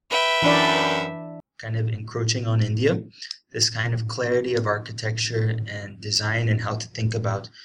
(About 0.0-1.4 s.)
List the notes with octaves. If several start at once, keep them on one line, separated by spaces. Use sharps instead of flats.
B4 E5 G5
F#2 E3 D4 D5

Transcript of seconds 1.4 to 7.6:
kind of encroaching on India, this kind of clarity of architecture and design and how to think about